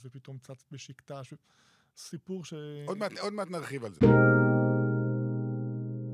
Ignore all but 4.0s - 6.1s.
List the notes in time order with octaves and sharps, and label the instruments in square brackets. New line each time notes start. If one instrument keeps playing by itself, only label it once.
[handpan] B2 G#3 C4 D#4 G4 A#4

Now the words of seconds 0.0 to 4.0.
ופתאום צץ בשיקטאש, ש... סיפור ש... עוד מעט, עוד מעט נרחיב על זה.